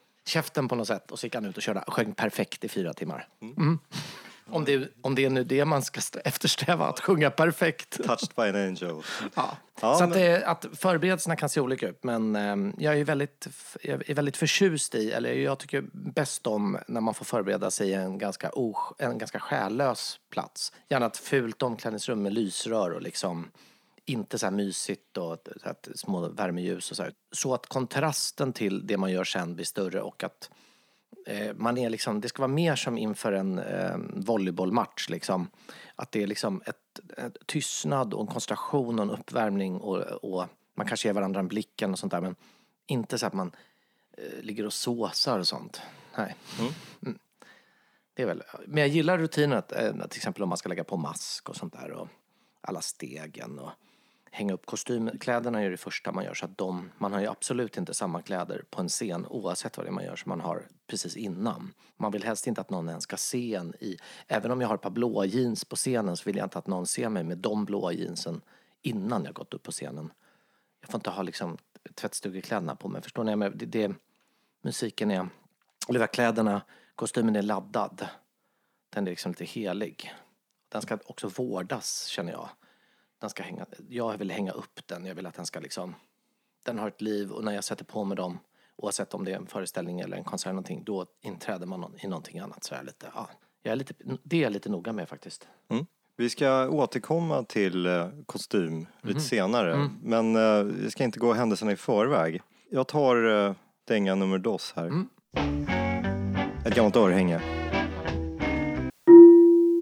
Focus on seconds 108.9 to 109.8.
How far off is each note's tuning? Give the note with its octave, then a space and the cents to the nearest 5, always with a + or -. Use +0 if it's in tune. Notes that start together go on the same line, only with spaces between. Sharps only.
F4 -40